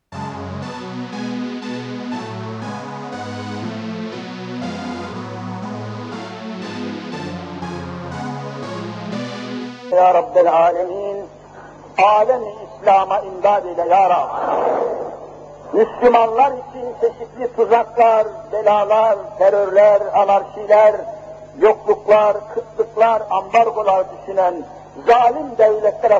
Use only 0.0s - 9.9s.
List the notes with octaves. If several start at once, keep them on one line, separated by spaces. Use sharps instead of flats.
F#2 C#3 G#3 A5
B2 F#3 B3 A5
B2 G#3 B3 G#5
B2 G#3 B3 A5
A2 F#3 A3 A5
C#3 G#3 B3 G#5
G#2 G#3 B3 F#5
A2 F3 A3
B2 F#3 B3
F#2 F3 G#3 B3 F5
A2 F#3 B3
A2 G#3 B3
A2 F#3 A3 F5
G#2 F3 G#3 B3 A5
F#2 D3 F3 A5
F2 C#3 F3 G#5
C#3 G#3 B3 F#5
A2 F3 G#3 C#5
B2 G#3 B3 D5
B3